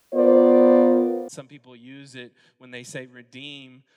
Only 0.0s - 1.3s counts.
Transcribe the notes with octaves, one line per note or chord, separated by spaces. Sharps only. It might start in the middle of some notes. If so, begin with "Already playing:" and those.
B3 F4 A#4 C5 D5